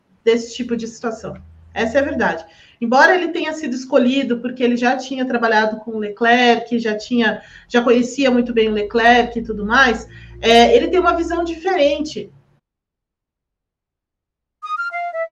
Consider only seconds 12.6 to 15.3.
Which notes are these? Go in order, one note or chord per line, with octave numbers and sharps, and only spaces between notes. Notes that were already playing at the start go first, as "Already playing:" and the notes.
D#6
F6
F5
E5